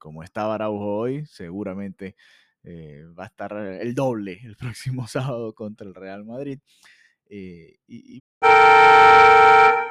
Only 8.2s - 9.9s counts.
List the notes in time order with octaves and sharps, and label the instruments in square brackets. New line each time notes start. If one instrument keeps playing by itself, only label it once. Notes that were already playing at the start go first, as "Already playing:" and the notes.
[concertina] A4 A#4 G5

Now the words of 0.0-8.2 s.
como estaba Araujo hoy, seguramente eh, va a estar el doble el próximo sábado contra el Real Madrid. Eh, y,